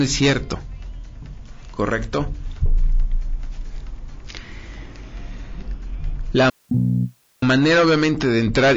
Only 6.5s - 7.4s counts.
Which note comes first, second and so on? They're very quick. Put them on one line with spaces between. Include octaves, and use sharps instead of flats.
B3 B2 F#3